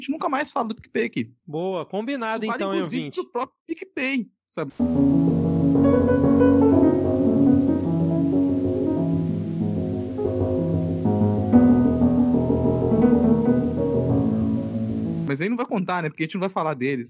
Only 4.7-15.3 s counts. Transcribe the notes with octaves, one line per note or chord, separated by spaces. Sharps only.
E2
C#3
E3
F#1
E3
C#3
F#1
C#5
E2 B4
C#3 B4
F#1 C#5
C#3 B4
C#3
A4
G#1 E4
D#4
C#3
G#1
F#2
A3
C#3
B3
G#1
F#2 D#4
E3 E4
F#2
E4
C#3
F#2 F#4
G#1
G#1
G#4
C#3
D#4
E3 E4
G#1
G#2
E3
G#2
G#1
G#1
G#1
G#4
G#1 F#4
G#1
E3
G#1
G#1
G#2
G#2
G#1
E2 B3
E1
E1
E2
E2
E1
E1
E1
E1
A3
D#3 B3
E2
A3
D#3
E1 B3
E1
D#3 C#4
E1
A1
A2
A1
A2
A2
A1
E3